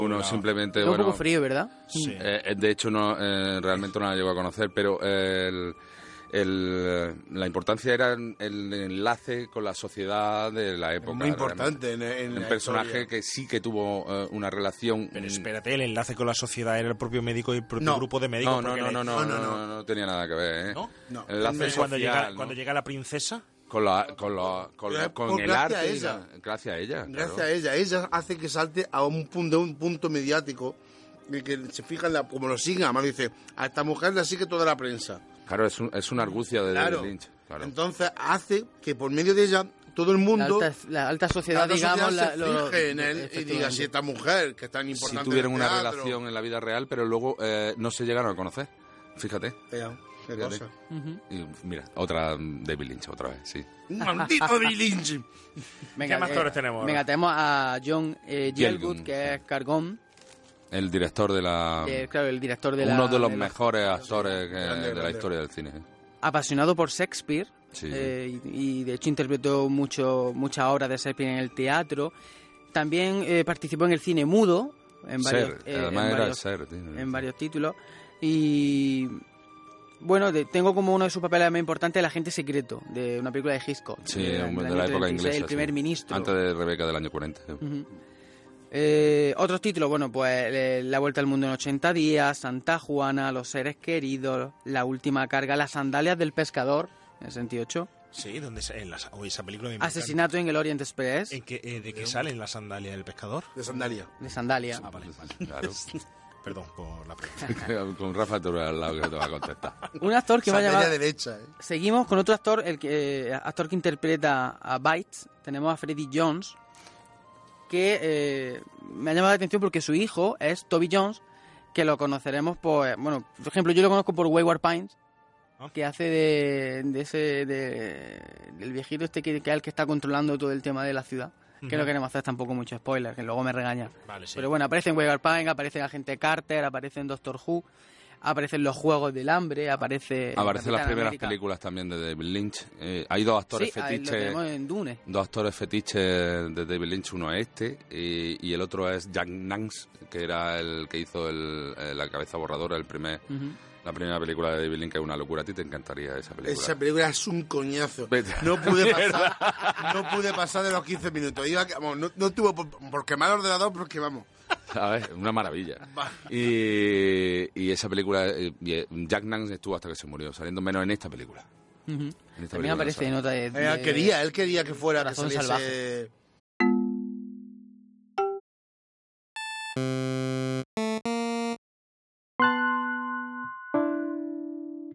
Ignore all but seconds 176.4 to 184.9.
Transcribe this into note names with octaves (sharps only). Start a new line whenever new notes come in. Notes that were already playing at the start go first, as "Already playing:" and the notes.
G#3 B3 F4
G4 G5
A5
C3
A3
A#3
B3 A5 C6 F#6
D4 E4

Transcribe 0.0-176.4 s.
Uno la- simplemente, un poco frío, ¿verdad? Sí. Eh, eh, de hecho, no, eh, realmente no la llego a conocer, pero el, el- la importancia era el enlace con la sociedad de la época. Muy importante en, en Un la personaje historia. que sí que tuvo eh, una relación... Pero espérate, el enlace con la sociedad era el propio médico y el propio No. grupo de médicos. No, no, no, no, no, No, no, no, tenía nada que ver, ¿eh? ¿No? Enlace cuando, llega, ¿no? cuando llega la princesa... Con, la, con, la- con, la- con el a arte. y ella. la- gracias a ella. Gracias claro. a ella. Ella hace que salte a un punto, un punto mediático y que se fija en la, como lo siguen, además dice, a esta mujer la sigue toda la prensa. Claro, es, un- es una argucia de Claro. David Lynch. Claro. Entonces hace que por medio de ella todo el La mundo, alta, la alta sociedad, la alta digamos, sociedad la- se lo- fije en él y diga si esta mujer que es tan si importante tuvieron en el una teatro, relación en la vida real, pero luego eh, no se llegaron a conocer. Fíjate. Vea, qué Fíjate. cosa. Y mira, otra mm, David Lynch, otra vez, sí. Maldito David Lynch. Venga, ¿Qué más eh, actores tenemos ahora? Venga, tenemos a John eh, Gielgud, que es Cargón, El director de la... eh, claro, el director de la... uno de los mejores actores de la historia del cine. apasionado por Shakespeare Sí. eh, y, y de hecho interpretó mucho muchas obras de Shakespeare en el teatro. También eh, participó en el cine mudo en varios, Ser, eh, además en era varios- Ser. tío. en varios títulos y bueno, de- tengo como uno de sus papeles más importantes El agente secreto de una película de Hitchcock. Sí, de, la época 36, inglesa. El primer sí. ministro. Antes de Rebeca del año 40. Ujú. Eh, otros títulos, bueno, pues eh, La Vuelta al Mundo en 80 días, Santa Juana, Los Seres Queridos, La Última Carga, Las Sandalias del Pescador, en el 68, Sí, donde en la, esa película me. Asesinato en el Orient Express, ¿En qué, eh, ¿De qué sale en la sandalia del pescador? De sandalia. de Sandalia. Ah, vale, vale. Claro. Perdón por la pregunta. Con Rafa Torre al lado que te va a contestar. Un actor que ha Sandalia llamado... derecha, ¿eh? Seguimos con otro actor, el que, eh, actor que interpreta a Bites. Tenemos a Freddie Jones, que eh, me ha llamado la atención porque su hijo es Toby Jones, que lo conoceremos por, eh, bueno, por ejemplo, yo lo conozco por Wayward Pines, Ah. que hace de, de ese, de, del viejito este que, que es el que está controlando todo el tema de la ciudad. Que no queremos hacer tampoco mucho spoiler, que luego me regaña. Vale, sí. Pero bueno, aparece en Wayward Pines, aparece el agente Carter, aparece en Doctor Who, aparecen los Juegos del Hambre, aparece... en Aparecen las primeras América. películas también de David Lynch. Eh, hay dos actores Sí, ahí lo fetiches. tenemos en Dune. Dos actores fetiches de David Lynch, uno es este y, y el otro es Jack Nance, que era el que hizo el- eh, la cabeza borradora, el primer, la primera película de David Lynch, que es una locura. A ti te encantaría esa película. Esa película es un coñazo. No pude pasar, no pude pasar de los 15 minutos. Iba, vamos, no, no tuvo por, por quemar el ordenador porque vamos. ¿Sabes? Una maravilla. Y, y esa película, eh, y, eh, Jack Nance estuvo hasta que se murió, saliendo menos en esta película. En esta También película aparece no en otra de... Él de- quería, él quería que fuera que Corazón saliese salvaje.